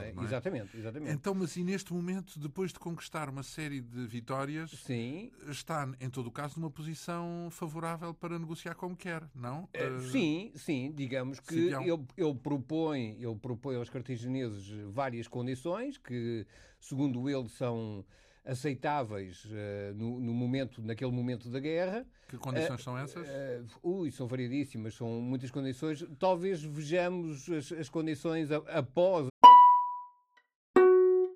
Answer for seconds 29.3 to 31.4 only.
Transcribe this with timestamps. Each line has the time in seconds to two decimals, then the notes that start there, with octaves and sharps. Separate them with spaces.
29.44 B5
30.76 F#4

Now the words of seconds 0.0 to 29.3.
é? não é? Exatamente, exatamente. Então, mas e neste momento, depois de conquistar uma série de vitórias, sim. está, em todo o caso, numa posição favorável para negociar como quer, não? Uh, sim, sim. Digamos que ele, ele, propõe, ele propõe aos cartagineses várias condições que, segundo ele, são aceitáveis uh, no, no, momento, naquele momento da guerra. Que condições uh, são essas? Uh, ui, são variedíssimas, são muitas condições. Talvez vejamos as, as condições a, após